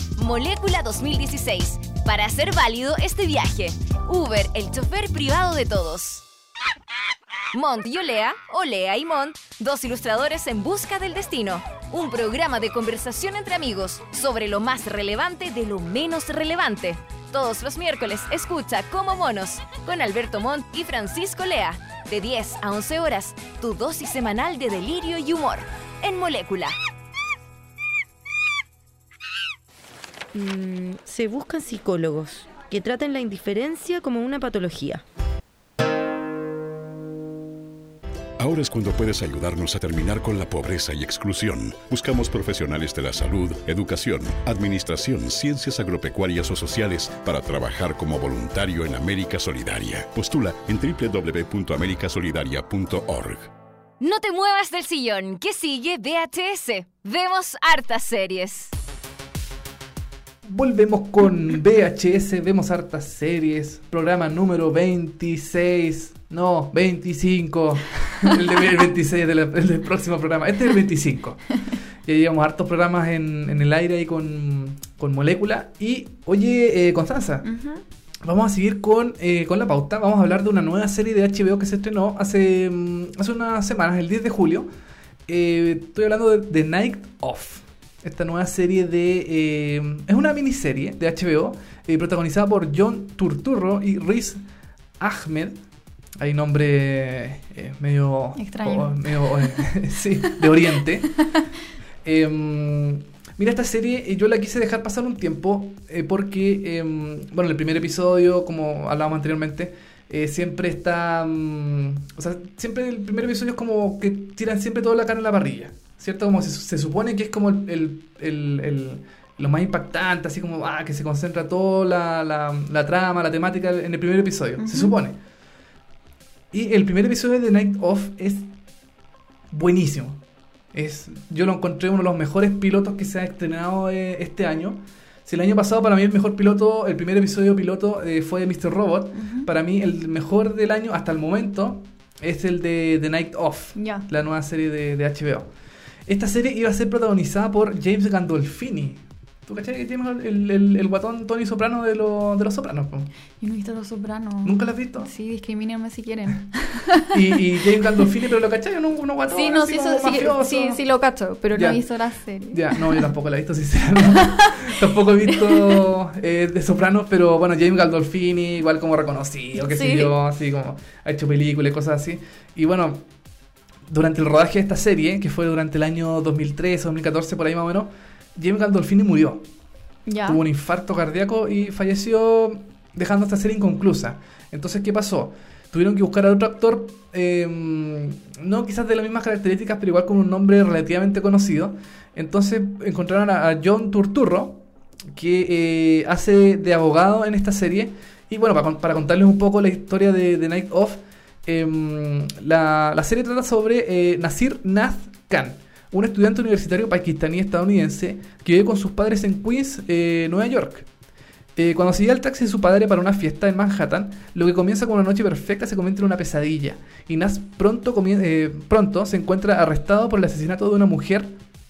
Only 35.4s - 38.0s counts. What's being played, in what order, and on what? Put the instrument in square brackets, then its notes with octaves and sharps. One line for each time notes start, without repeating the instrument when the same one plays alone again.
[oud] D#3 C4